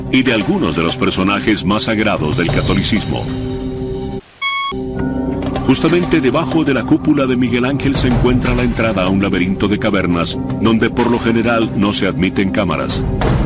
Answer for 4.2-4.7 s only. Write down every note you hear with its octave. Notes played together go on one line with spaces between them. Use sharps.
C#6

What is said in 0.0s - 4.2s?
y de algunos de los personajes más sagrados del catolicismo.